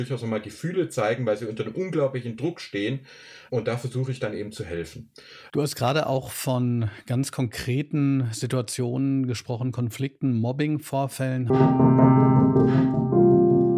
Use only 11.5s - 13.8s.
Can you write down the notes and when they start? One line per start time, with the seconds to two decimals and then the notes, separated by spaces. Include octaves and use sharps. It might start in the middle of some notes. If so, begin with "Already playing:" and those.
Already playing: C3 G4
11.60 C3
11.79 C3
11.98 C3
12.17 G#3
12.36 C3
12.55 C3 G4
12.74 C3
12.94 C3
13.12 G3 F4
13.31 C3
13.50 C3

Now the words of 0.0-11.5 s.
durchaus nochmal Gefühle zeigen, weil sie unter einem unglaublichen Druck stehen. Und da versuche ich dann eben zu helfen. Du hast gerade auch von ganz konkreten Situationen gesprochen, Konflikten, Mobbing-Vorfällen,